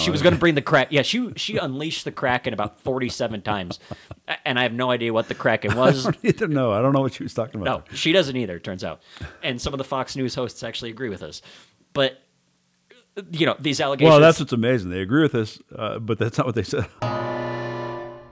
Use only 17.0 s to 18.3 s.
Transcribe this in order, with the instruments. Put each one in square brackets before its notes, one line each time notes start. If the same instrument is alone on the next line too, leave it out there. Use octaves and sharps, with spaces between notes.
[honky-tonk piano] B1 [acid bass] B2 [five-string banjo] G#3 [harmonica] F4 D5 B5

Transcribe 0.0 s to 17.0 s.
She was going to bring the Kraken. Yeah, she she unleashed the Kraken about forty-seven times, and I have no idea what the Kraken was. I don't know. I don't know what she was talking about. No, she doesn't either. Turns out, and some of the Fox News hosts actually agree with us. But you know these allegations. Well, that's what's amazing. They agree with us, uh, but that's not what they said.